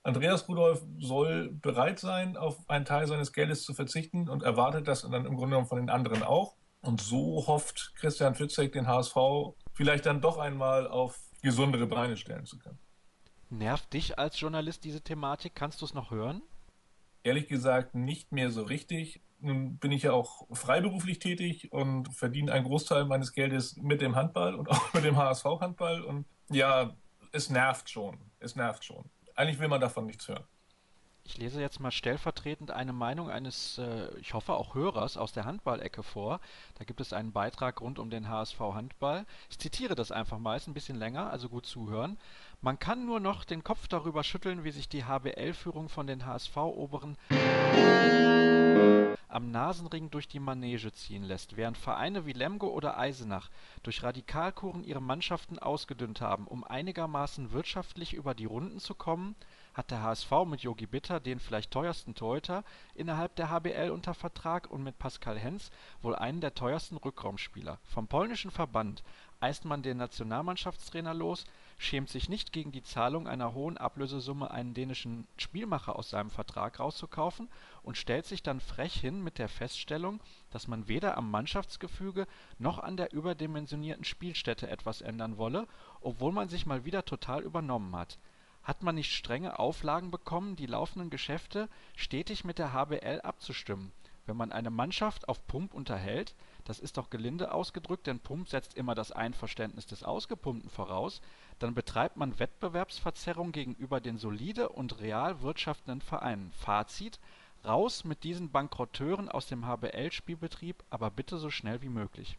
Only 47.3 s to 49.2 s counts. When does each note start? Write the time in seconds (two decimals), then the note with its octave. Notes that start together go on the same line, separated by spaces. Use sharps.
47.31 D3 C4
47.73 F#1 A#4 F5
48.02 E2
48.75 G#2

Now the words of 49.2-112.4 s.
am Nasenring durch die Manege ziehen lässt, während Vereine wie Lemgo oder Eisenach durch Radikalkuren ihre Mannschaften ausgedünnt haben, um einigermaßen wirtschaftlich über die Runden zu kommen, hat der HSV mit Jogi Bitter den vielleicht teuersten Torhüter innerhalb der HBL unter Vertrag und mit Pascal Hens wohl einen der teuersten Rückraumspieler. Vom polnischen Verband eist man den Nationalmannschaftstrainer los, schämt sich nicht gegen die Zahlung einer hohen Ablösesumme einen dänischen Spielmacher aus seinem Vertrag rauszukaufen und stellt sich dann frech hin mit der Feststellung, dass man weder am Mannschaftsgefüge noch an der überdimensionierten Spielstätte etwas ändern wolle, obwohl man sich mal wieder total übernommen hat. Hat man nicht strenge Auflagen bekommen, die laufenden Geschäfte stetig mit der HBL abzustimmen wenn man eine Mannschaft auf Pump unterhält, das ist doch gelinde ausgedrückt, denn Pump setzt immer das Einverständnis des Ausgepumpten voraus, dann betreibt man Wettbewerbsverzerrung gegenüber den solide und real wirtschaftenden Vereinen. Fazit: Raus mit diesen Bankrotteuren aus dem HBL-Spielbetrieb, aber bitte so schnell wie möglich.